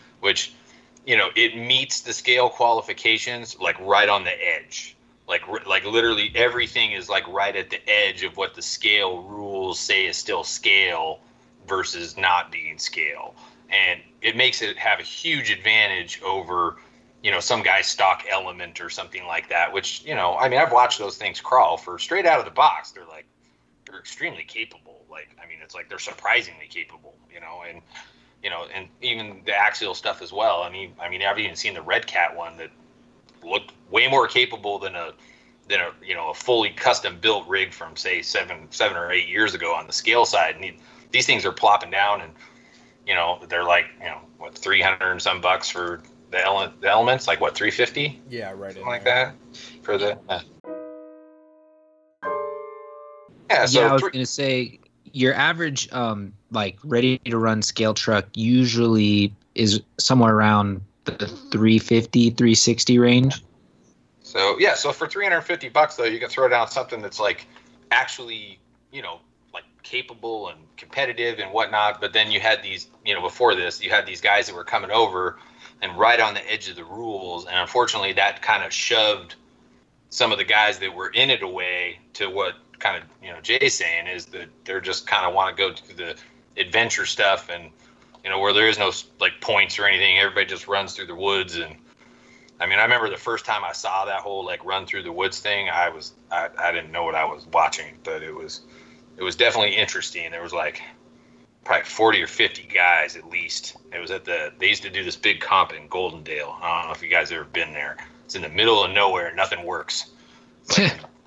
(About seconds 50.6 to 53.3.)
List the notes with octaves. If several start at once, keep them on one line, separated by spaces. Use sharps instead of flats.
D#4 B4
G#4 A4 D5 C6 G6